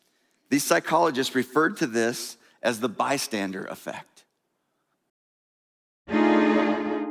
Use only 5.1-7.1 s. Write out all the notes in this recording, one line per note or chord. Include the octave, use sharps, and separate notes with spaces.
A3 D4 D#4 F4 G#4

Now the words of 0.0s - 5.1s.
These psychologists referred to this as the bystander effect